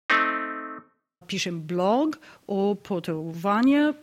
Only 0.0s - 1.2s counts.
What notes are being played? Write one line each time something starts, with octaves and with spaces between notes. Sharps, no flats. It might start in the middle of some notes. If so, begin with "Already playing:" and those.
A3 C4 D#4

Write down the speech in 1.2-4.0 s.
pišem blog o potovanju